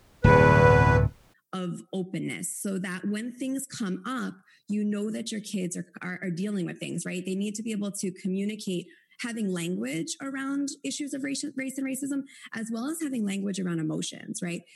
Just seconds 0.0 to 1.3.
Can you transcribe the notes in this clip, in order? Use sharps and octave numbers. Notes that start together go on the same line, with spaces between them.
D1 E2 G2 C3 B4